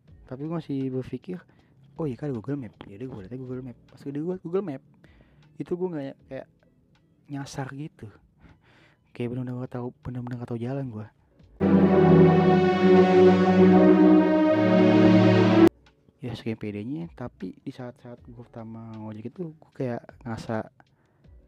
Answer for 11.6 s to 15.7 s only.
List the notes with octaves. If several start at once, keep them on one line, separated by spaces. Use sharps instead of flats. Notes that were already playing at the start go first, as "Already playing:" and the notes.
Already playing: F#2 E3 G3
F#4
G2 F#3
D#4
A2 F#3
E4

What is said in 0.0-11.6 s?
Tapi gue masih berpikir oh iya kan Google Map? Jadi gue lihat Google Map. Pas gue gue Google Map itu gue nggak kayak nyasar gitu. Kayak benar-benar gak tahu benar-benar gak tahu jalan gue